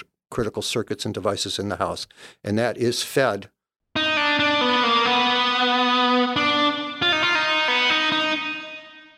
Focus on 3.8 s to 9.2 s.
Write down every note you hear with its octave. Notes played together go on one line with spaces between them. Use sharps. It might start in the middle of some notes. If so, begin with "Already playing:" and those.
D#4
D4
D4
B3
A#3
B3
D4
F4
D#4
F4
D#4
B3
D#4
D#4